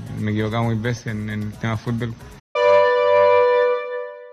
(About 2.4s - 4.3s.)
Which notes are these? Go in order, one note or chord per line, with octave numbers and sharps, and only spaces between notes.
B4 D5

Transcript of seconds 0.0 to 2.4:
me he equivocado muy veces en, el tema fútbol,